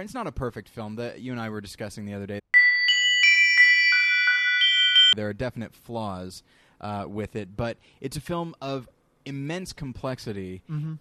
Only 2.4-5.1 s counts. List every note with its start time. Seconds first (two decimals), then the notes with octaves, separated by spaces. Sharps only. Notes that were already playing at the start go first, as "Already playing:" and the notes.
2.54 B6
2.88 F#7
3.23 D7
3.58 B6
3.92 F#6
4.27 F#6
4.61 G7
4.96 G7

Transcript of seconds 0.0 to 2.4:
It's not a perfect film. That you and I were discussing the other day.